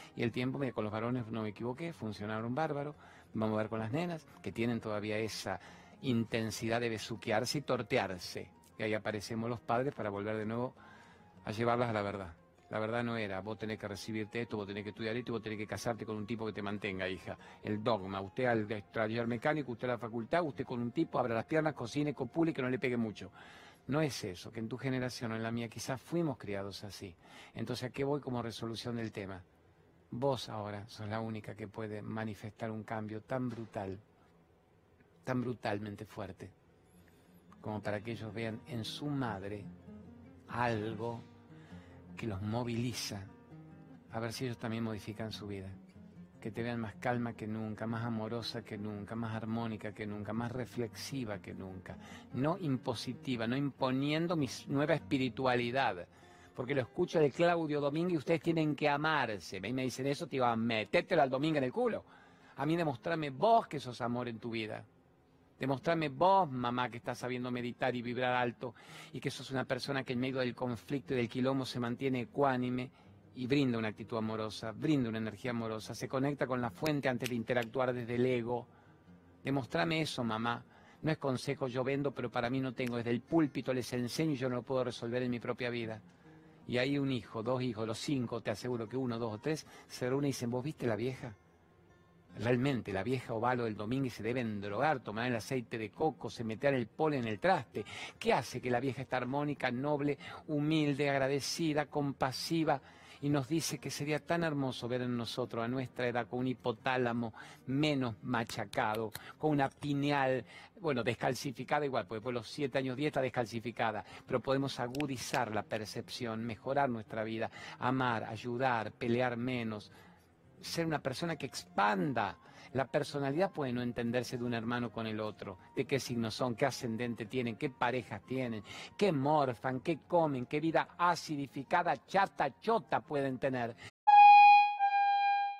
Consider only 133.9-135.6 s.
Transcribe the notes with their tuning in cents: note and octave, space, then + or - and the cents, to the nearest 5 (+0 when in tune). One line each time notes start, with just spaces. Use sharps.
G#5 -20
G5 +45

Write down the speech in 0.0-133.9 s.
Y el tiempo, con los varones no me equivoqué, funcionaron bárbaro. Vamos a ver con las nenas, que tienen todavía esa intensidad de besuquearse y tortearse. Y ahí aparecemos los padres para volver de nuevo a llevarlas a la verdad. La verdad no era, vos tenés que recibirte esto, vos tenés que estudiar esto, vos tenés que casarte con un tipo que te mantenga, hija. El dogma, usted al taller mecánico, usted a la facultad, usted con un tipo, abra las piernas, cocine, copule que no le pegue mucho. No es eso, que en tu generación o en la mía quizás fuimos criados así. Entonces, ¿a qué voy como resolución del tema? Vos ahora sos la única que puede manifestar un cambio tan brutal, tan brutalmente fuerte, como para que ellos vean en su madre algo que los moviliza, a ver si ellos también modifican su vida. Que te vean más calma que nunca, más amorosa que nunca, más armónica que nunca, más reflexiva que nunca. No impositiva, no imponiendo mi nueva espiritualidad, porque lo escucho de Claudio Domínguez y ustedes tienen que amarse. Y me dicen eso, te iba a metértelo al Domingo en el culo. A mí demostrarme vos que sos amor en tu vida. Demostrarme vos, mamá, que estás sabiendo meditar y vibrar alto y que sos una persona que en medio del conflicto y del quilombo se mantiene ecuánime y brinda una actitud amorosa, brinda una energía amorosa, se conecta con la fuente antes de interactuar desde el ego. Demostrame eso, mamá. No es consejo, yo vendo, pero para mí no tengo. Desde el púlpito les enseño y yo no lo puedo resolver en mi propia vida y hay un hijo, dos hijos, los cinco, te aseguro que uno, dos o tres, se reúnen y dicen, ¿vos viste la vieja? Realmente, la vieja ovalo del domingo se deben drogar, tomar el aceite de coco, se meter el polen en el traste. ¿Qué hace que la vieja está armónica, noble, humilde, agradecida, compasiva? y nos dice que sería tan hermoso ver en nosotros a nuestra edad con un hipotálamo menos machacado, con una pineal, bueno, descalcificada igual, porque por los siete años diez está descalcificada, pero podemos agudizar la percepción, mejorar nuestra vida, amar, ayudar, pelear menos, ser una persona que expanda la personalidad puede no entenderse de un hermano con el otro, de qué signos son, qué ascendente tienen, qué parejas tienen, qué morfan, qué comen, qué vida acidificada, chata, chota pueden tener.